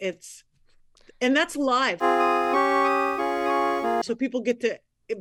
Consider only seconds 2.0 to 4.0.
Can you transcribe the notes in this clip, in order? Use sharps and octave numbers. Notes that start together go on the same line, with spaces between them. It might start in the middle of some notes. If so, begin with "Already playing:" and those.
Already playing: C4 F4 G#4
D#6
C#4 G4 C#6
D#6
C#4 F4 G#4 C#6
D#6
C#6
A#3 F4 G#4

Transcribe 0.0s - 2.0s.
It's and that's live.